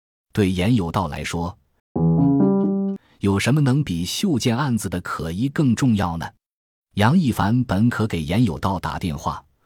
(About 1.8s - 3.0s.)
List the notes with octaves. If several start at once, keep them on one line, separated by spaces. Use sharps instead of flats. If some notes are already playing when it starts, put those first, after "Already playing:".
E2
C#3
G3
G3